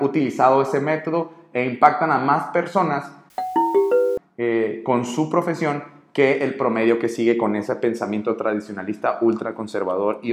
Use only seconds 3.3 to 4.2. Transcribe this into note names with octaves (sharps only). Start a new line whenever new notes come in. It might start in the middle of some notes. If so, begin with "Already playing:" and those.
F#5
E4
G4
B4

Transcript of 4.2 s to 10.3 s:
eh, con su profesión que el promedio que sigue con ese pensamiento tradicionalista, ultraconservador y